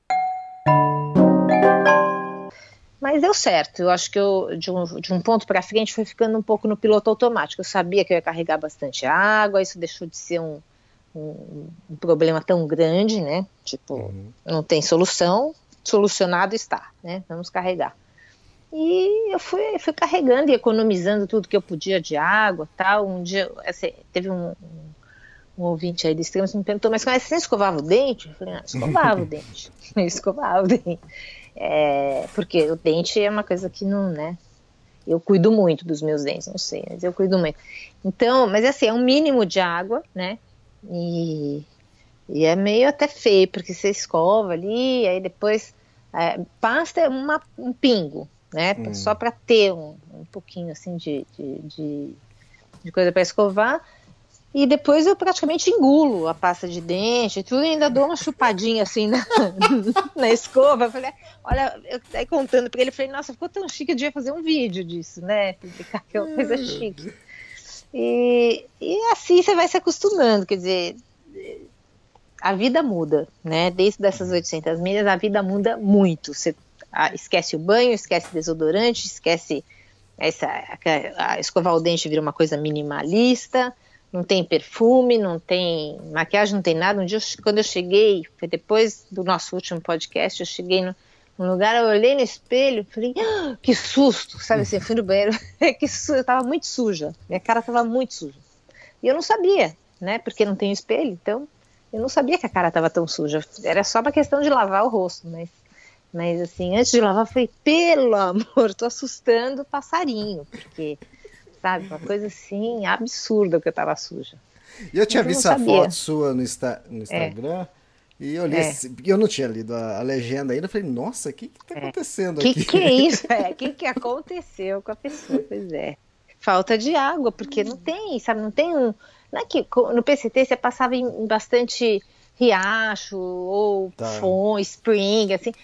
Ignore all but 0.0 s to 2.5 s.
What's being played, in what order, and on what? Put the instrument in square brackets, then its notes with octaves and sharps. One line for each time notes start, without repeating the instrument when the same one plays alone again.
[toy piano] F#5
[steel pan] D3 [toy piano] D#5 F#5 B5
[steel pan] F#3 C4 D#4
[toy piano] D#5 F#5 G#5
[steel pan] G4 C5 [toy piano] D#5
[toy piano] D5 A5 C6